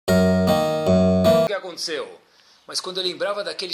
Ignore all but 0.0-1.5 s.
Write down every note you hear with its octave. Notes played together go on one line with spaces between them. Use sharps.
F#2 A#4
D#3 A#3
F#2
E3 A#3